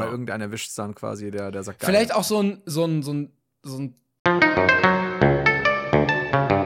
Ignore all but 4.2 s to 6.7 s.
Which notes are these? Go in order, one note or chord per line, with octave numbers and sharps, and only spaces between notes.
F3
D#4
F#2
C5
F#3
C#2
A4
D5
D2
A5
C#3
G2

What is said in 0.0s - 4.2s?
Weil irgendeiner wischt dann quasi, der, der sagt. Vielleicht auch so ein, so ein, so ein, so ein